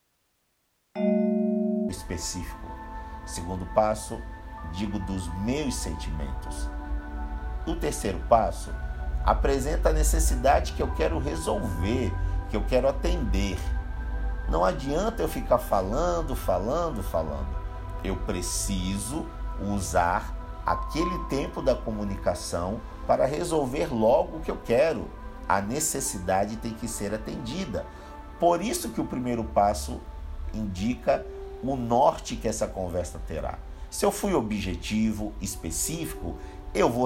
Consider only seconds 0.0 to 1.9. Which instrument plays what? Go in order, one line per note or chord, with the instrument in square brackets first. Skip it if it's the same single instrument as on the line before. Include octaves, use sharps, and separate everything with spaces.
[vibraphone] G3 A3 F#4 D#5 F5